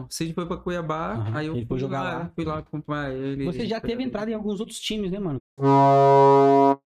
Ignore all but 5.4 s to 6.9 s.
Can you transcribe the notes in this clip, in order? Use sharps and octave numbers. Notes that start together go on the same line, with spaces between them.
C#3